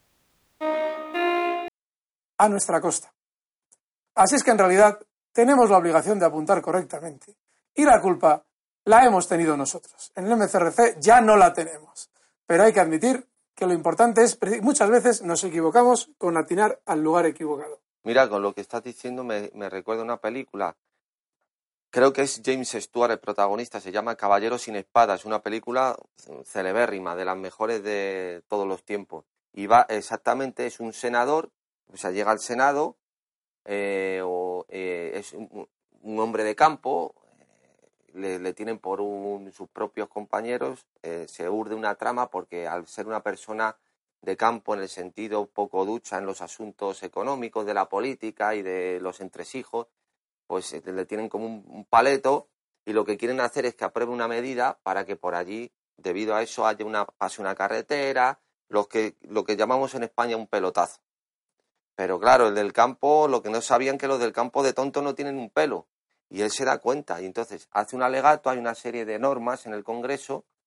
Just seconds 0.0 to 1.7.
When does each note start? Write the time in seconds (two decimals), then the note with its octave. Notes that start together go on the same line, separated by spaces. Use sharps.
0.61 D#4
1.15 F4